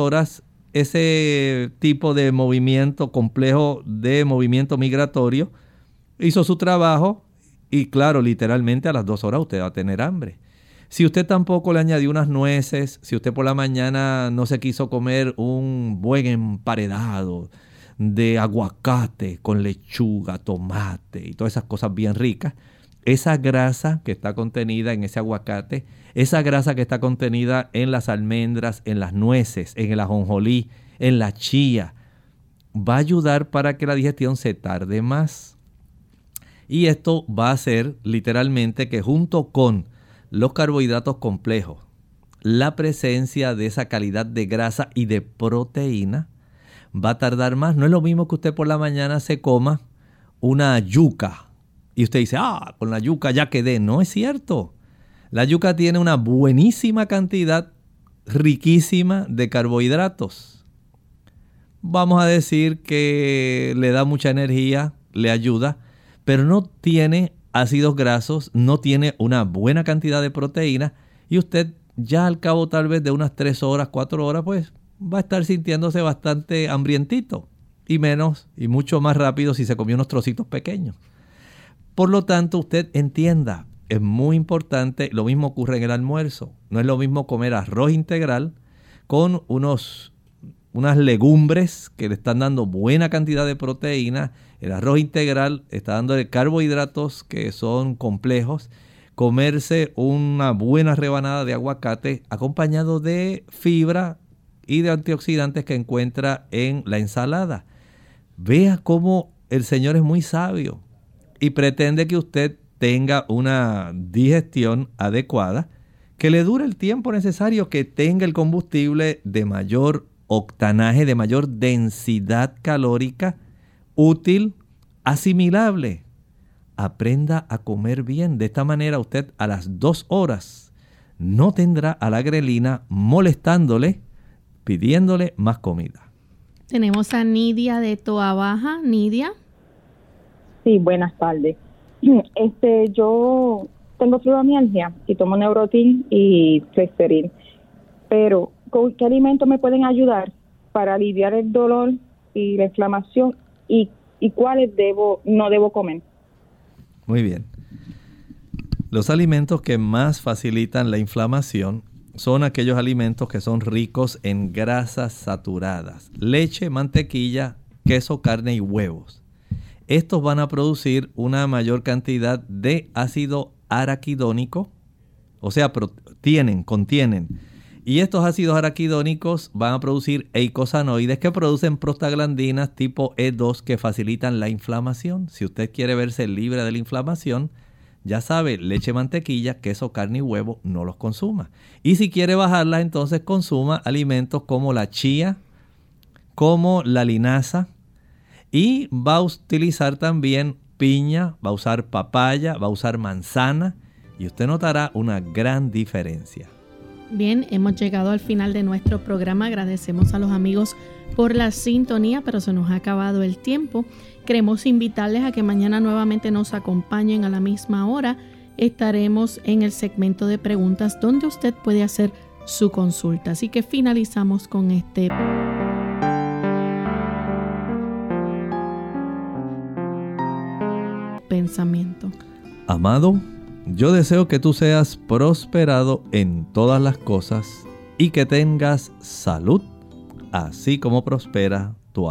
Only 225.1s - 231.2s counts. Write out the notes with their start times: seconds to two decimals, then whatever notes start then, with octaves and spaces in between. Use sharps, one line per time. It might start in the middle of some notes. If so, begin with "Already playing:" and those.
Already playing: C2 G3
225.19 A#3
225.60 G3
226.02 D3 G5
226.43 G3
226.85 D2
227.28 G3
227.69 A#3
228.10 F3
228.52 F3 G#5
228.94 C#4
229.35 C3
229.77 F3
230.19 C3 A#5
230.61 G#3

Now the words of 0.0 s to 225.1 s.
horas ese tipo de movimiento complejo de movimiento migratorio, hizo su trabajo y claro, literalmente a las dos horas usted va a tener hambre. Si usted tampoco le añadió unas nueces, si usted por la mañana no se quiso comer un buen emparedado de aguacate con lechuga, tomate y todas esas cosas bien ricas, esa grasa que está contenida en ese aguacate, esa grasa que está contenida en las almendras, en las nueces, en el ajonjolí, en la chía, va a ayudar para que la digestión se tarde más. Y esto va a hacer literalmente que junto con los carbohidratos complejos, la presencia de esa calidad de grasa y de proteína va a tardar más. No es lo mismo que usted por la mañana se coma una yuca y usted dice, ah, con la yuca ya quedé. No es cierto. La yuca tiene una buenísima cantidad, riquísima de carbohidratos. vamos a decir que le da mucha energía, le ayuda, pero no tiene ácidos grasos, no tiene una buena cantidad de proteína y usted ya al cabo tal vez de unas 3 horas, 4 horas, pues va a estar sintiéndose bastante hambrientito y menos y mucho más rápido si se comió unos trocitos pequeños. Por lo tanto, usted entienda, es muy importante, lo mismo ocurre en el almuerzo. No es lo mismo comer arroz integral con unos, unas legumbres que le están dando buena cantidad de proteína. El arroz integral está dando carbohidratos que son complejos. Comerse una buena rebanada de aguacate acompañado de fibra y de antioxidantes que encuentra en la ensalada. Vea cómo el Señor es muy sabio y pretende que usted tenga una digestión adecuada, que le dure el tiempo necesario, que tenga el combustible de mayor octanaje, de mayor densidad calórica, útil, asimilable. Aprenda a comer bien. De esta manera usted a las dos horas no tendrá a la grelina molestándole, pidiéndole más comida. Tenemos a Nidia de Toa Baja. Nidia. Sí, buenas tardes. Este, yo tengo fibromialgia y tomo Neurotin y Festeril. Pero, ¿con qué alimentos me pueden ayudar para aliviar el dolor y la inflamación y, y cuáles debo no debo comer? Muy bien. Los alimentos que más facilitan la inflamación son aquellos alimentos que son ricos en grasas saturadas, leche, mantequilla, queso, carne y huevos estos van a producir una mayor cantidad de ácido araquidónico, o sea, tienen, contienen. Y estos ácidos araquidónicos van a producir eicosanoides que producen prostaglandinas tipo E2 que facilitan la inflamación. Si usted quiere verse libre de la inflamación, ya sabe, leche, mantequilla, queso, carne y huevo, no los consuma. Y si quiere bajarla, entonces consuma alimentos como la chía, como la linaza, y va a utilizar también piña, va a usar papaya, va a usar manzana y usted notará una gran diferencia. Bien, hemos llegado al final de nuestro programa. Agradecemos a los amigos por la sintonía, pero se nos ha acabado el tiempo. Queremos invitarles a que mañana nuevamente nos acompañen a la misma hora. Estaremos en el segmento de preguntas donde usted puede hacer su consulta. Así que finalizamos con este